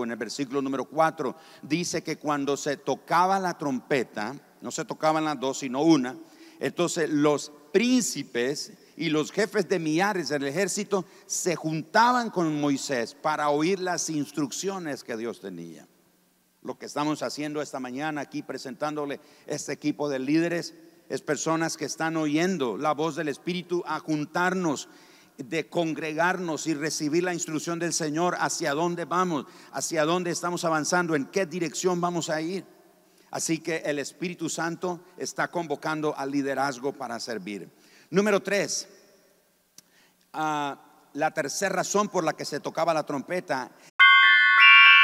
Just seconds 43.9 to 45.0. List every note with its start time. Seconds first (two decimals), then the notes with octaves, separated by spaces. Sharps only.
44.00 C#6 F#6 G6 C7 G7
44.23 A6 B6
44.58 F6 B6 C#7 D7 E7 F7
44.84 C#6 G6 E7 F#7